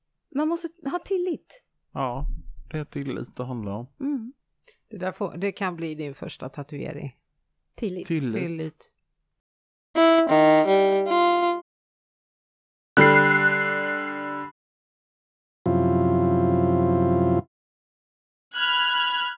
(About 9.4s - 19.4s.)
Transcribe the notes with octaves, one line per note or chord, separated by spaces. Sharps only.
E4
D#3
G3
F4
D3 G3 F#6 C7
F#2 C3 F3 E4 F4
B5 F6 F#6 G#6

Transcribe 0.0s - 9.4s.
man måste ha tillit. Ja, det är tillit det handlar om. Mm. Det, där får, det kan bli din första tatuering. Tillit. Tillit. Tillit.